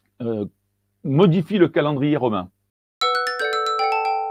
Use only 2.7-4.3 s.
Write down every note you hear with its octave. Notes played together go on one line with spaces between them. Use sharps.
B4 F#5 E6
F#6
A6
A4 D5 F#5 G6
E6
E6
A4 D5 F#5 G5
A5
G5